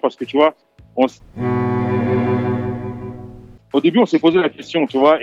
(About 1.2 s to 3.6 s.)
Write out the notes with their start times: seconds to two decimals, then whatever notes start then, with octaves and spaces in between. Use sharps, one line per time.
1.36 G#2 B2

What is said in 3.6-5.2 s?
au début, on s'est posé la question, tu vois.